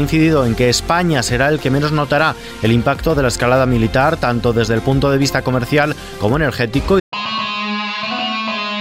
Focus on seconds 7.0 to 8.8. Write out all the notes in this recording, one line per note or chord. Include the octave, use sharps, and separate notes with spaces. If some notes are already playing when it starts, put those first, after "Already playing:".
G#3
A3
G#3
A3
B3
A3
G#3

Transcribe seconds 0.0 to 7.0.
ha incidido en que España será el que menos notará el impacto de la escalada militar tanto desde el punto de vista comercial como energético